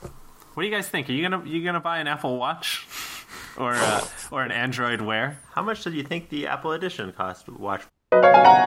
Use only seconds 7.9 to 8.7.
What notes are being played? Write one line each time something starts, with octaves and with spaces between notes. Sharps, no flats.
F#3 B4 D#5
C#5 F5
F#3 F5 G#5
F#5 A#5